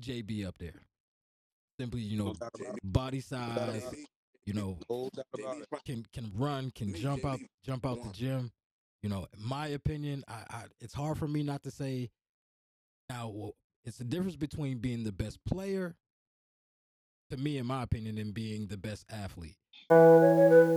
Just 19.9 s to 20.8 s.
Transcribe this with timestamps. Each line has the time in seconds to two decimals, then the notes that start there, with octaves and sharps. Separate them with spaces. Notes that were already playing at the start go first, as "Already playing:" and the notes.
Already playing: E3 B4
20.22 C#5
20.36 C#5
20.50 B4